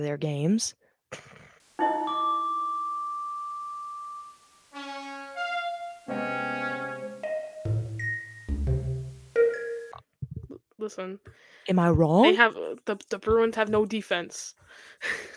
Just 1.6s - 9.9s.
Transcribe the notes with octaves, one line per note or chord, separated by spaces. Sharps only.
D#4 E4 D#5
D6
C#4
F5
C3 G#3 B3 C#4 D#5 G5
D#5
A2
A#6
C#2
C3
A#4
G#6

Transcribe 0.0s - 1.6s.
of their games.